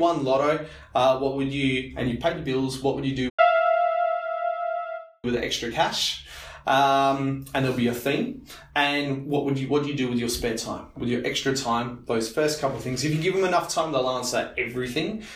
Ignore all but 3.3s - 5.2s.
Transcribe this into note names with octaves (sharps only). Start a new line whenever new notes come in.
E5 F5